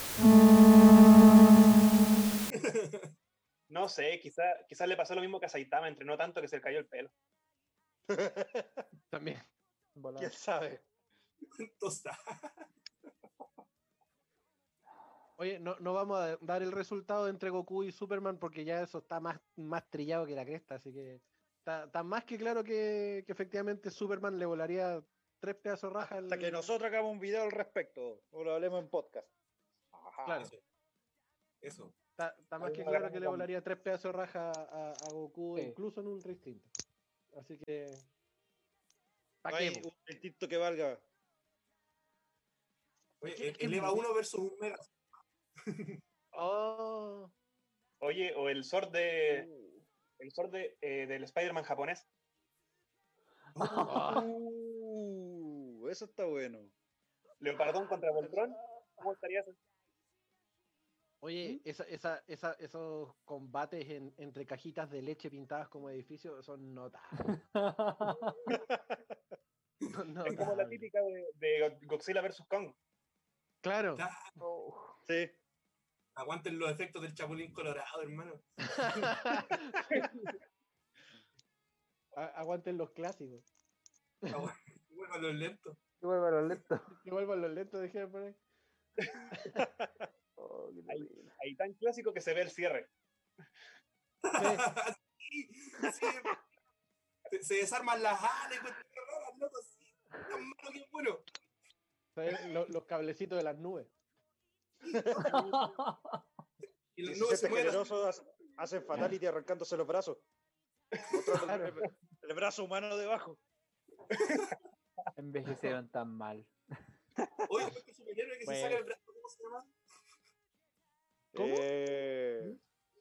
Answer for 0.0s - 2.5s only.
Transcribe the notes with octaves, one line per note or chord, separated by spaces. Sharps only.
G#3 A3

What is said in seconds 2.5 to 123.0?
No sé, quizá, quizás le pasó lo mismo que a Saitama, entrenó tanto que se le cayó el pelo. También. ¿Quién sabe? Oye, no, no, vamos a dar el resultado entre Goku y Superman porque ya eso está más, más trillado que la cresta, así que está, más que claro que, efectivamente Superman le volaría tres pedazos rajas. Hasta que nosotros hagamos un video al respecto o lo hablemos en podcast. claro. Eso. Está, más que claro que le volaría tres pedazos raja a, a Goku, incluso en un distinto. Así que. ¿Para qué? Un instinto que valga. Oye, el EVA 1 versus un Mega. oh. Oye, o el Sword de. Uh. El Sword de, eh, del Spider-Man japonés. Uh, eso está bueno. Leopardón contra Voltron. ¿Cómo estarías? Oye, ¿Mm? esa, esa, esa, esos combates entre cajitas de leche pintadas como edificios son notables. es como la típica de, Godzilla vs. Kong. Claro. Sí. Aguanten los efectos del Chapulín Colorado, hermano. Aguanten los clásicos. Vuelvan los lentos. Vuelvan los lentos. Vuelvan los lentos, dejé de poner. Oh, ahí, tan clásico que se ve el cierre. Se, desarman las alas y loco, así. Tan malo que bueno. Los, los cablecitos de las nubes. y las nubes generosos hacen fatality arrancándose los brazos. el, brazo humano debajo. Envejecieron tan mal. Oye, ¿qué superhéroe que se sale el brazo? ¿Cómo se llama? ¿Cómo? Eh...